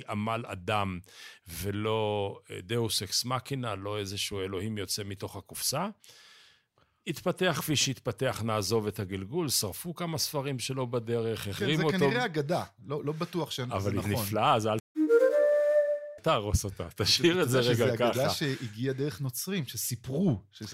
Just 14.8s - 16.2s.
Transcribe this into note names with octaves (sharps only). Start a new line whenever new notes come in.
D#4
A#4
C5
D5